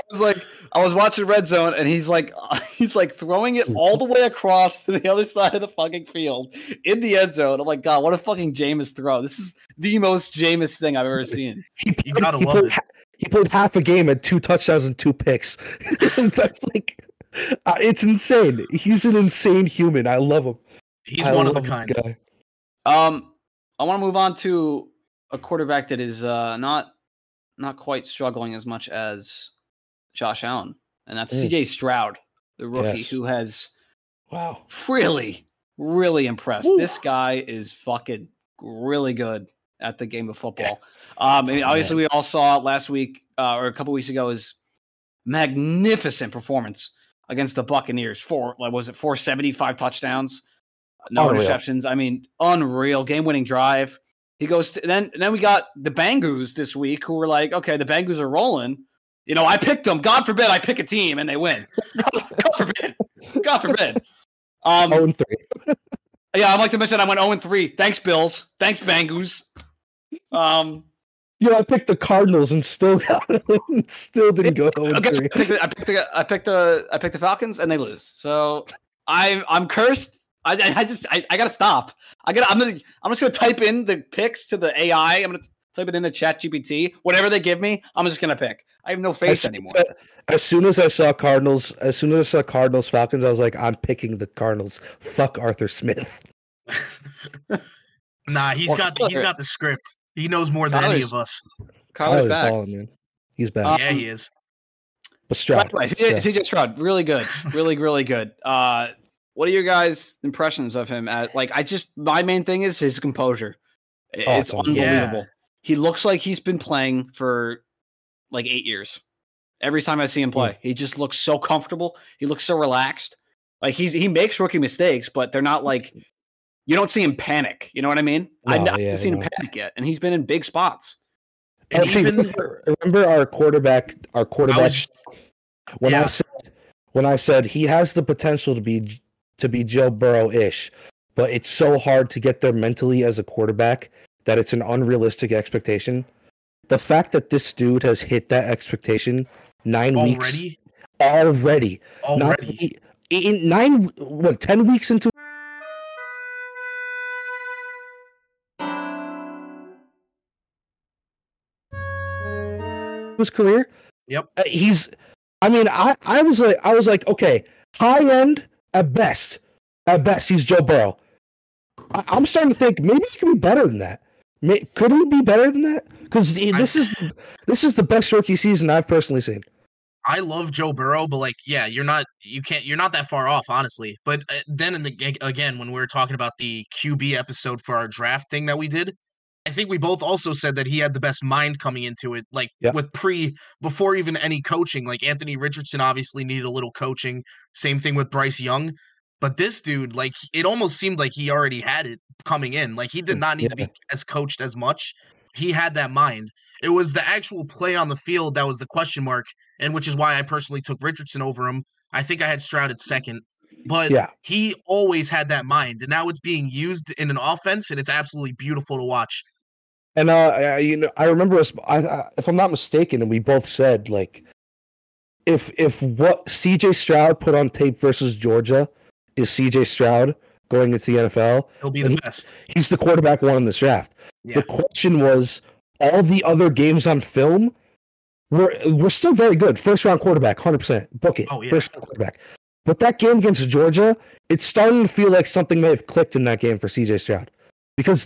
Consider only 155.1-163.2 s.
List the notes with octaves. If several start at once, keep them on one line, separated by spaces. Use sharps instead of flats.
D4
D#5
B4
B4
F#3 C4 D4 E4
F#2 C#5
G#3
A3 D#4 A#5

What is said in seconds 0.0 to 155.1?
was like, I was watching Red Zone, and he's like, he's like throwing it all the way across to the other side of the fucking field in the end zone. I'm like, God, what a fucking Jameis throw! This is the most Jameis thing I've ever seen. he, You gotta he love played, it. he played half a game at two touchdowns and two picks. That's like, uh, it's insane. He's an insane human. I love him. He's I one of a the kind. guy. Um, I want to move on to a quarterback that is uh, not not quite struggling as much as Josh Allen, and that's Mm. C.J. Stroud, the rookie Yes. who has Wow. really, really impressed. Woo. This guy is fucking really good at the game of football. Um, and obviously, we all saw last week uh, or a couple weeks ago. His magnificent performance against the Buccaneers. Four, like, was it four seventy five touchdowns, no Unreal. interceptions. I mean, unreal game winning drive. He goes to, then. Then we got the Bengals this week, who were like, okay, the Bengals are rolling. You know, I picked them. God forbid I pick a team and they win. God forbid. God forbid. Um, Oh, and three. yeah, I'd like to mention I went 0 and 3. Thanks, Bills. Thanks, Bengals. Um, You know, I picked the Cardinals and still got still didn't go 0 I guess I three. picked, the, I picked the I picked the I picked the Falcons and they lose. So I'm, I'm cursed. I, I I just I, I gotta stop. I gotta I'm gonna I'm just gonna type in the picks to the AI. I'm gonna type it into Chat GPT. Whatever they give me, I'm just gonna pick. I have no face As- anymore. As soon as I saw Cardinals, as soon as I saw Cardinals Falcons, I was like, I'm picking the Cardinals. Fuck Arthur Smith. Nah, he's Well, got Kyler- he's got the script. He knows more than any of us. Kyler's Kyler's back. balling, man. He's back. Um, yeah, he is. but Stroud. By the way, CJ, CJ Stroud, really good, really, really good. Uh, what are your guys' impressions of him? At like, I just my main thing is his composure. It's unbelievable. Yeah. He looks like he's been playing for like eight years. Every time I see him play, hmm. he just looks so comfortable. He looks so relaxed. Like he's he makes rookie mistakes, but they're not like you don't see him panic. You know what I mean? I've not yeah, seen him panic yet, and he's been in big spots. And Actually, even remember, remember our quarterback, our I quarterback was when I said when I said he has the potential to be to be Joe Burrow ish, but it's so hard to get there mentally as a quarterback that it's an unrealistic expectation. The fact that this dude has hit that expectation nine weeks already already, already. in nine what ten weeks into